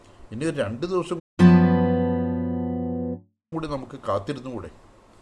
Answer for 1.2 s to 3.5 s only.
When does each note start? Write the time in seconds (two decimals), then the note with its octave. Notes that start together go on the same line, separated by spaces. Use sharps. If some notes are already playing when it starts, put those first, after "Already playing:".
1.39 F#2 F3 B3 B4 A5